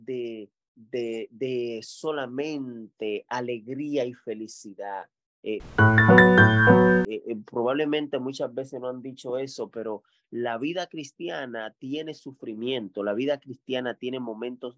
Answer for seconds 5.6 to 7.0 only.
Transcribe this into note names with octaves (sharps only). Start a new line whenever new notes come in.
A2 F#6
A6
F#3 B3
A6
A2 G6
F#3 B3